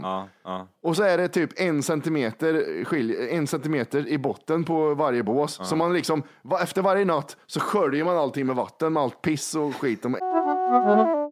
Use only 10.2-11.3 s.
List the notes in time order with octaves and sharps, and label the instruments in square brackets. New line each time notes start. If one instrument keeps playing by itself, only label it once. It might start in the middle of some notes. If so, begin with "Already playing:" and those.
Already playing: [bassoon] F#4
[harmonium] E4
D4
B3
G#3
[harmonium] A3 [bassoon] F#4
[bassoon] E4
D4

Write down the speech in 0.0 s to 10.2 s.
Ja, ja. Och så är det typ en centimeter, skilj, en centimeter i botten på varje bås. Så man liksom, efter varje natt så sköljer man allting med vatten, med allt piss och skit och